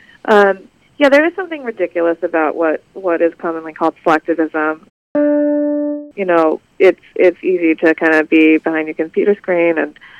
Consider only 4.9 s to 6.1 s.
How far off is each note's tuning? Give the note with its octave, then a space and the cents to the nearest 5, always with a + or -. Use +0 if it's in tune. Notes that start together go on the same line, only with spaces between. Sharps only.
D4 +0 D5 +0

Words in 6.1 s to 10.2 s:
You know, it's it's easy to kind of be behind your computer screen and